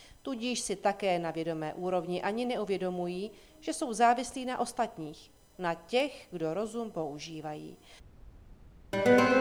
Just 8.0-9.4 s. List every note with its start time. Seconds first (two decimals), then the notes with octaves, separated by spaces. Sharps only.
8.93 G3
9.06 B3
9.18 C4